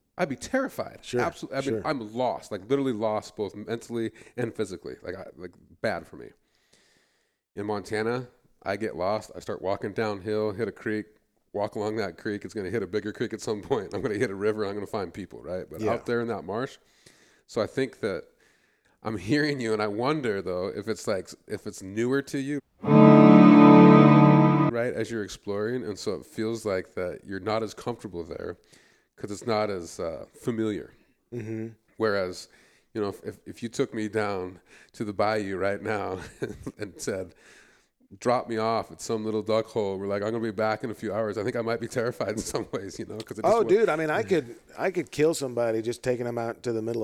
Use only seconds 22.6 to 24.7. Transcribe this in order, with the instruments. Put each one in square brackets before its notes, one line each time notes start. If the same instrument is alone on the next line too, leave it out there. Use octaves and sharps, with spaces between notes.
[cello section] D3 F#3 A3 B3 D#4 E4